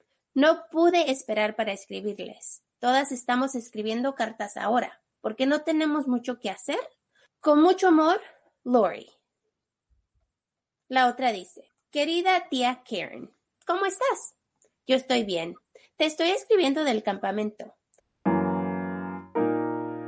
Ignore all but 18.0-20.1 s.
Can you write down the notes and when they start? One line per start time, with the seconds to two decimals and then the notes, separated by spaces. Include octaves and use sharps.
18.26 F#2 E3 A#3
19.35 A#2 A#3 D#4 A#4